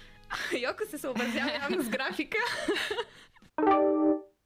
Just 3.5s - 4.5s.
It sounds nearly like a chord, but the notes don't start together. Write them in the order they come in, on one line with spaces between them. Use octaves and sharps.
D#4 A4 G4 D5